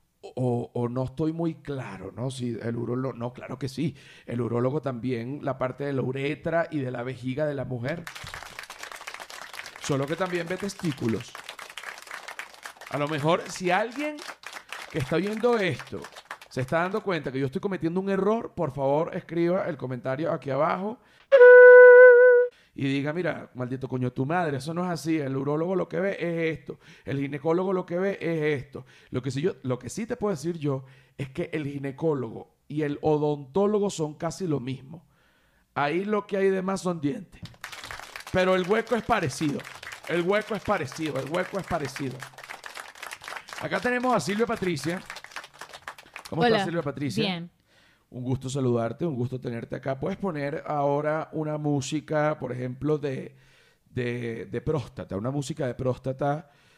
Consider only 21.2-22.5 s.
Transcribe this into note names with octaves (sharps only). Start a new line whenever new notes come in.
C#5
B4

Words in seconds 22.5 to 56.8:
y diga, mira, maldito coño tu madre, eso no es así, el urólogo lo que ve es esto, el ginecólogo lo que ve es esto. Lo que sí, yo, lo que sí te puedo decir yo es que el ginecólogo y el odontólogo son casi lo mismo. Ahí lo que hay de más son dientes. Pero el hueco es parecido. El hueco es parecido. El hueco es parecido. Acá tenemos a Silvia Patricia. ¿Cómo Hola. estás, Silvia Patricia? Bien. Un gusto saludarte, un gusto tenerte acá. Puedes poner ahora una música, por ejemplo, de, de, de próstata, una música de próstata